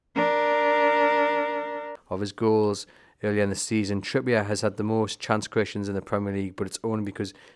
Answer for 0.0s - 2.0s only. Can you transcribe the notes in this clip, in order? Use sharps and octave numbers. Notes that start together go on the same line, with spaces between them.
D4 A#4